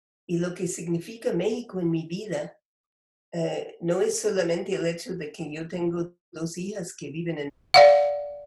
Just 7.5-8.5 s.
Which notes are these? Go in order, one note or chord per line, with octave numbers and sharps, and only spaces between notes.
D5 F5 F#5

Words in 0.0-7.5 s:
y lo que significa México en mi vida. Eh, no es solamente el hecho de que yo tengo dos hijas que viven en